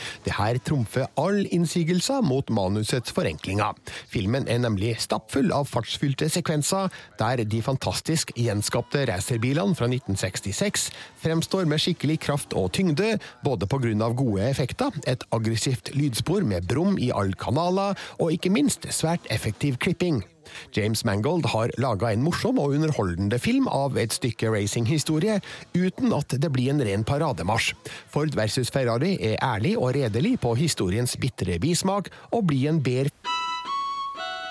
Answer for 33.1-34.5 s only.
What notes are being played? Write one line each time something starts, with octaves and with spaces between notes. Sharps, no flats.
B5 E6
C#6
E5 F#5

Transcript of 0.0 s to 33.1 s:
Det her trumfer all innsigelser mot manusets forenklinger. Filmen er nemlig stappfull av fartsfylte sekvenser, der de fantastisk gjenskapte racerbilene fra 1966 fremstår med skikkelig kraft og tyngde, både av gode effekter, et aggressivt lydspor med brum i alle kanaler, og ikke minst svært effektiv klipping. James Mangold har laga en morsom og underholdende film av et stykke racinghistorie, uten at det blir en ren parademarsj. Ford versus Ferrari er ærlig og redelig på historiens bitre bismak, og blir en bedre